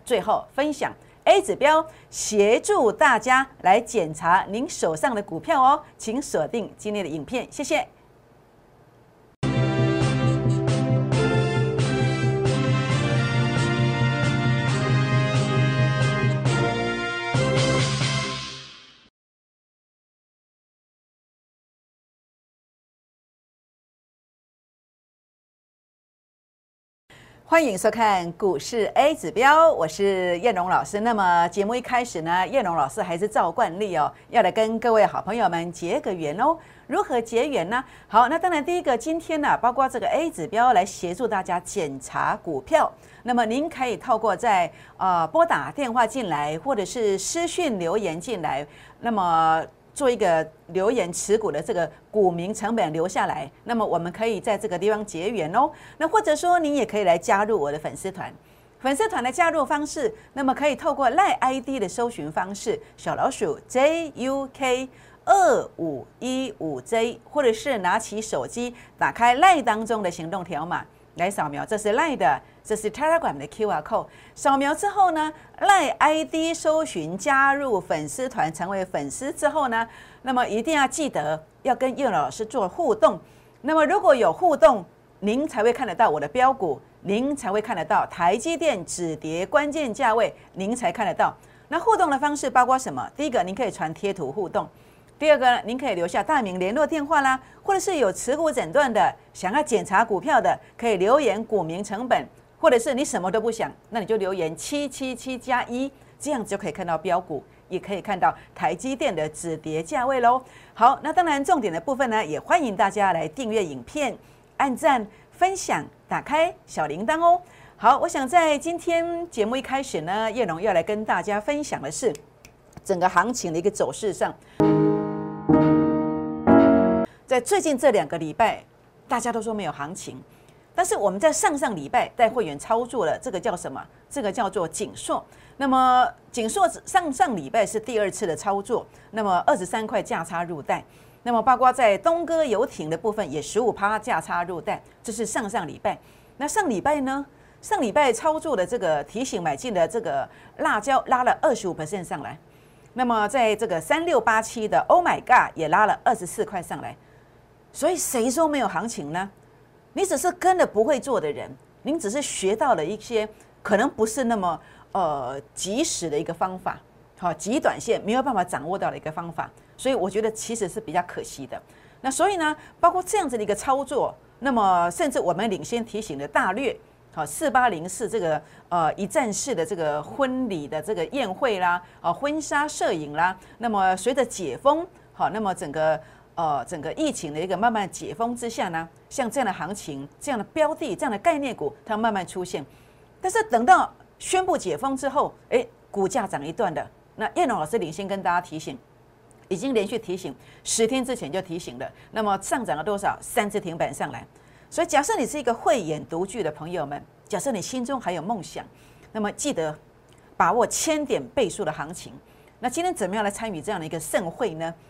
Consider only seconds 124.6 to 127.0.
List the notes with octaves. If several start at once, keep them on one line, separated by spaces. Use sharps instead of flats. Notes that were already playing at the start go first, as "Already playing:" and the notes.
Already playing: D#3 G#3 D#4
D#3 A#3 D#4
F#3 A#3 C#4 E4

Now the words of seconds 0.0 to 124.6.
最后分享 A 指标，协助大家来检查您手上的股票哦，请锁定今天的影片，谢谢。欢迎收看股市 A 指标，我是叶龙老师。那么节目一开始呢，叶龙老师还是照惯例哦，要来跟各位好朋友们结个缘哦。如何结缘呢？好，那当然第一个，今天呢，包括这个 A 指标来协助大家检查股票。那么您可以透过在呃拨打电话进来，或者是私讯留言进来。那么做一个留言持股的这个股民成本留下来，那么我们可以在这个地方结缘哦。那或者说您也可以来加入我的粉丝团，粉丝团的加入方式，那么可以透过赖 ID 的搜寻方式，小老鼠 JUK 二五一五 J，或者是拿起手机打开赖当中的行动条码 来扫描，这是赖的。这是 Telegram 的 QR code，扫描之后呢，赖 ID 搜寻加入粉丝团，成为粉丝之后呢，那么一定要记得要跟叶老师做互动。那么如果有互动，您才会看得到我的标股，您才会看得到台积电止跌关键价位，您才看得到。那互动的方式包括什么？第一个，您可以传贴图互动。第二个，您可以留下大名、联络电话啦，或者是有持股诊断的，想要检查股票的，可以留言股民成本。或者是你什么都不想，那你就留言七七七加一，这样子就可以看到标股，也可以看到台积电的止跌价位喽。好，那当然重点的部分呢，也欢迎大家来订阅影片、按赞、分享、打开小铃铛哦。好，我想在今天节目一开始呢，叶龙要来跟大家分享的是整个行情的一个走势上，